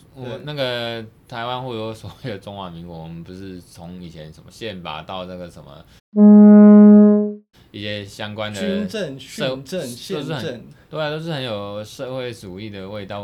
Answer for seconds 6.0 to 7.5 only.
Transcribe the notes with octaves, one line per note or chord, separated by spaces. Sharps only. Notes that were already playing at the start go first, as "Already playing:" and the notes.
G#3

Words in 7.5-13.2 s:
一些相关的军政、训政、宪政，对啊，都是很有社会主义的味道。